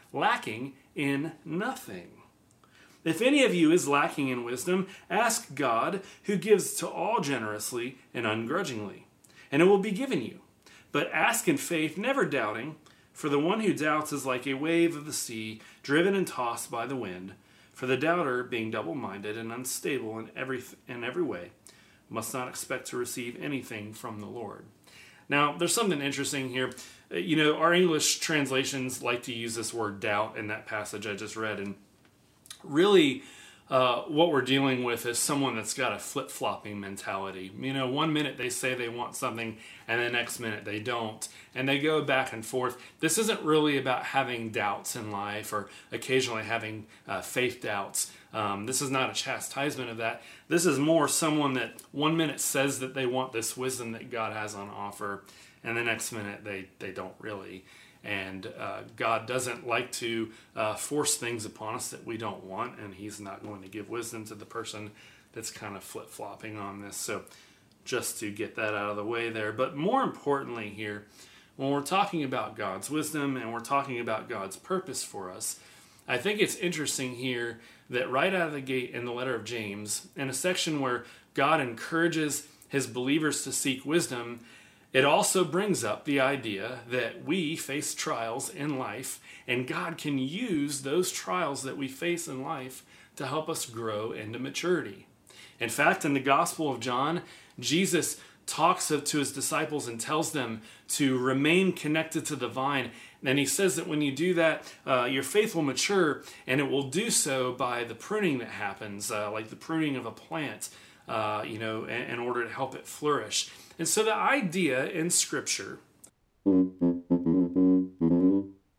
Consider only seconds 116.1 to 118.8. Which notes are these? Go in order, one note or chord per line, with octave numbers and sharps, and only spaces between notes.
G2
F#2
F2
F2
E2
F#2
F2
F#2
E2
F2
F#2
G2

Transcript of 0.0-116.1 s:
lacking in nothing. If any of you is lacking in wisdom, ask God, who gives to all generously and ungrudgingly, and it will be given you. But ask in faith, never doubting. For the one who doubts is like a wave of the sea, driven and tossed by the wind. For the doubter, being double minded and unstable in every, in every way, must not expect to receive anything from the Lord. Now, there's something interesting here. Uh, you know, our English translations like to use this word doubt in that passage I just read, and really uh, what we're dealing with is someone that's got a flip flopping mentality. You know, one minute they say they want something, and the next minute they don't, and they go back and forth. This isn't really about having doubts in life or occasionally having uh, faith doubts. Um, this is not a chastisement of that. This is more someone that one minute says that they want this wisdom that God has on offer, and the next minute they, they don't really. And uh, God doesn't like to uh, force things upon us that we don't want, and He's not going to give wisdom to the person that's kind of flip flopping on this. So, just to get that out of the way there. But more importantly, here, when we're talking about God's wisdom and we're talking about God's purpose for us, I think it's interesting here that right out of the gate in the letter of James, in a section where God encourages his believers to seek wisdom, it also brings up the idea that we face trials in life, and God can use those trials that we face in life to help us grow into maturity. In fact, in the Gospel of John, Jesus talks to his disciples and tells them to remain connected to the vine. And he says that when you do that, uh, your faith will mature, and it will do so by the pruning that happens, uh, like the pruning of a plant, uh, you know, in, in order to help it flourish. And so the idea in Scripture,